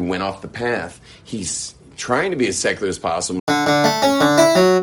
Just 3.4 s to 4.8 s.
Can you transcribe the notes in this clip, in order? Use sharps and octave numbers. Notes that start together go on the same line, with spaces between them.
D3
D3
A3
C#4
D3
E4
F#3